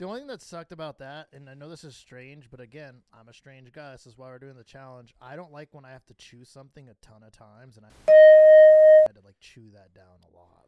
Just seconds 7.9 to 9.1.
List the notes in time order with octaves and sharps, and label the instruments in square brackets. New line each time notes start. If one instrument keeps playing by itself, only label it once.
[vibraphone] D#5